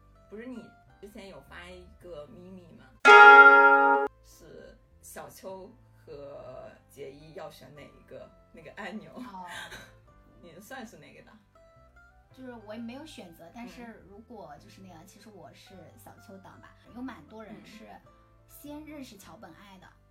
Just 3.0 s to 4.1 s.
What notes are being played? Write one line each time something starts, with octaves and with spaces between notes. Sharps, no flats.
C#4 G#4 A#4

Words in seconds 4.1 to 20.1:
是小秋和结衣要选哪一个那个按钮？哦，你算是哪个的？就是我也没有选择，但是如果就是那样，其实我是小秋党吧，有蛮多人是先认识桥本爱的。